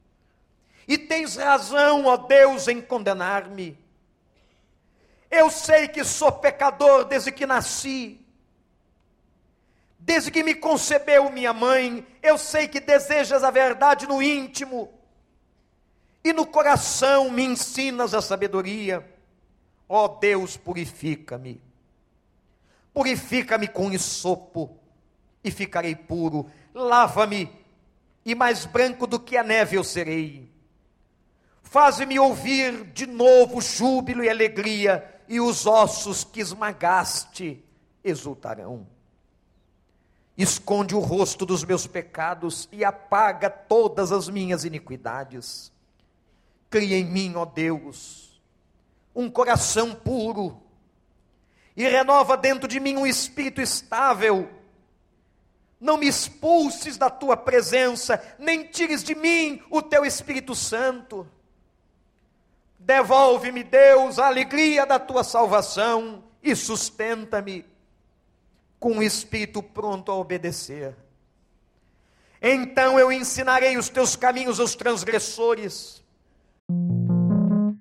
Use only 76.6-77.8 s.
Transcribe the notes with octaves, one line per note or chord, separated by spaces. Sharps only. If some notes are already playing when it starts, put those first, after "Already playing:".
F3
A#2
F3
G#3
G#3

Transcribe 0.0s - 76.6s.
E tens razão, ó Deus, em condenar-me. Eu sei que sou pecador desde que nasci. Desde que me concebeu minha mãe, eu sei que desejas a verdade no íntimo, e no coração me ensinas a sabedoria. Ó oh Deus, purifica-me. Purifica-me com isopo e ficarei puro. Lava-me e mais branco do que a neve eu serei. Faze-me ouvir de novo júbilo e alegria, e os ossos que esmagaste exultarão. Esconde o rosto dos meus pecados e apaga todas as minhas iniquidades. Cria em mim, ó Deus, um coração puro e renova dentro de mim um espírito estável. Não me expulses da tua presença, nem tires de mim o teu Espírito Santo. Devolve-me, Deus, a alegria da tua salvação e sustenta-me com um espírito pronto a obedecer. Então eu ensinarei os teus caminhos aos transgressores,